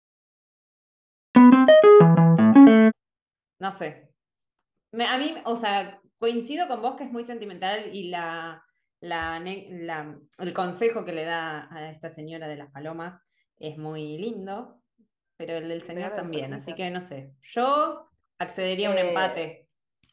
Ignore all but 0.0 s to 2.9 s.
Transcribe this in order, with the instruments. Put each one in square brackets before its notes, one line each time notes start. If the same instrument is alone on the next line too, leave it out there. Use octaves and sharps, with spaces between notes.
[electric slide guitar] B3
C4
D#5
G#4
E3
E3
A2
C#4
A3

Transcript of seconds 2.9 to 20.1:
No sé. Me- a mí, o sea, coincido con vos que es muy sentimental y la, la, el consejo que le da a esta señora de las palomas es muy lindo, pero el del señor también, así que no sé. Yo accedería a un Eh, empate,